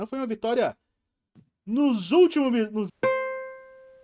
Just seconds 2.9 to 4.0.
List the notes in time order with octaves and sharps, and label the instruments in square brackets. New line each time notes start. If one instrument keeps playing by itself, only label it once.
[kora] C5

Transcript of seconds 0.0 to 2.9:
foi uma vitória nos últimos, nos